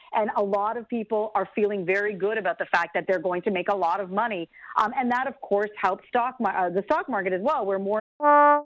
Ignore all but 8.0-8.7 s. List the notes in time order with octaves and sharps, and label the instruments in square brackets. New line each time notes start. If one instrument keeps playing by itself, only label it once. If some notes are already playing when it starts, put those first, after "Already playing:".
[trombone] D4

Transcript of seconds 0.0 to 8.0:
And a lot of people are feeling very good about the fact that they're going to make a lot of money. Um, and that, of course, helps stock uh, the stock market as well, where more